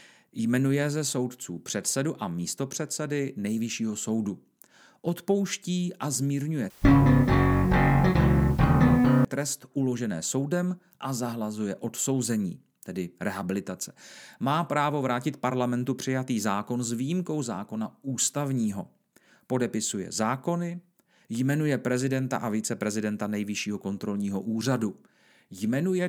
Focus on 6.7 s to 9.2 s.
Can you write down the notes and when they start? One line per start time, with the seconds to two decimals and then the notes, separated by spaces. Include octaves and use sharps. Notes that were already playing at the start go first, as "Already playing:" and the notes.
6.84 G#1 F#2 C#3 C#4
7.06 B3
7.28 F#1 F#2 C#3 F#3
7.71 F#1 E2 C#3
8.04 F#3
8.15 C#2 B2 E3
8.58 E1 D#2 C#3
8.80 B3
9.04 C#3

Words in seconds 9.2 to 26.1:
trest uložené soudem a zahlazuje odsouzení tedy rehabilitace. Má právo vrátit parlamentu přijatý zákon s výjimkou zákona ústavního. Podepisuje zákony, jmenuje prezidenta a viceprezidenta nejvyššího kontrolního úřadu. Jmenuje